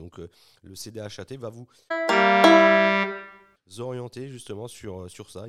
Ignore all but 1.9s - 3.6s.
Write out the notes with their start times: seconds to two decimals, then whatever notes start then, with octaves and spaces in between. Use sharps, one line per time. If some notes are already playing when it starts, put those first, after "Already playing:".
Already playing: E4
2.09 G3 A#3
2.44 E4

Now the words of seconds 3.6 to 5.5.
orienter justement sur, sur ça.